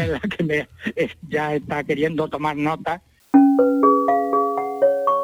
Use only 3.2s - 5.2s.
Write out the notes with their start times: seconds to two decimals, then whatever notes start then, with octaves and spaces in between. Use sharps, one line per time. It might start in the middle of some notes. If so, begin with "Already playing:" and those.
3.34 C#4
3.59 B4
3.83 G#4
4.08 F5
4.33 G#4
4.58 F#5
4.82 C#5
5.07 C#6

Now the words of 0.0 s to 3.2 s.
que es la que me, es- ya está queriendo tomar nota